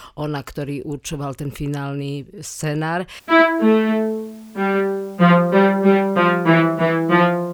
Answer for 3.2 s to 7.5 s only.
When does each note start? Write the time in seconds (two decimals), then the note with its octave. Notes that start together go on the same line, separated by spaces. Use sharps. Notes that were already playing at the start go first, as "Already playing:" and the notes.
3.30 E4
3.62 A3
4.57 G3
5.21 F3
5.53 G3
5.84 G3
6.16 F3
6.48 E3
6.80 E3
7.11 F3